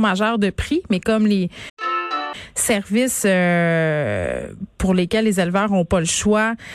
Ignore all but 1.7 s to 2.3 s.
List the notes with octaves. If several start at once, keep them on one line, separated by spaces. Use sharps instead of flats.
C4 F4 A4
A#3 D4 F#4 E6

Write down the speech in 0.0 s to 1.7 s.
majeure de prix, mais comme les